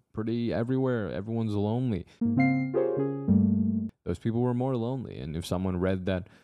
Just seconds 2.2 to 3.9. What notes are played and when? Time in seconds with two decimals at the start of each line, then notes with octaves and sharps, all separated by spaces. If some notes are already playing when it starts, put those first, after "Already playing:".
2.21 G#2 A#3
2.36 C#3 C4 F5 C7
2.74 F4 G4 G#4 A#4 C5 C#5
2.97 C#3 C#4 G#4
3.28 G2 G3 A3 A#3